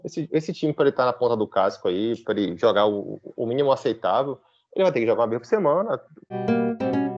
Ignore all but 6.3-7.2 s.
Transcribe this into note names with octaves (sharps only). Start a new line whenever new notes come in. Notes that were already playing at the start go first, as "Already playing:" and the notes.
Already playing: B2 G3
A#3
B2 G3 C4
C#4